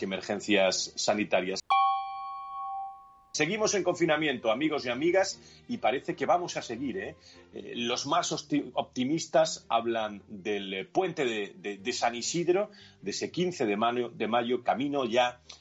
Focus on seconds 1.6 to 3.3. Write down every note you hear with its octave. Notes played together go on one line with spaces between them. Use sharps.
G5 C#6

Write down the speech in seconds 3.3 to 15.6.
Seguimos en confinamiento, amigos y amigas, y parece que vamos a seguir. ¿eh? Eh, los más optimistas hablan del puente de, San Isidro, de ese 15 de mayo, de mayo camino ya